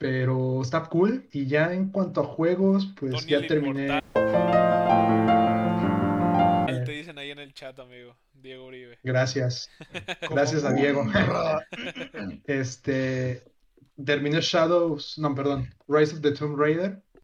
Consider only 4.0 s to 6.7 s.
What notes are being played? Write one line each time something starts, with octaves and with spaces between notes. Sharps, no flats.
A2 C5
F3 D5
F5
F3 D#5
F3 F5
F5
A2 G5
A2
A2 F5
A2
F3
G2
G2
F3
G5
G2 F5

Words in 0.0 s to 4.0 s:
Pero está cool. Y ya en cuanto a juegos, pues Tony ya el Inmortal, te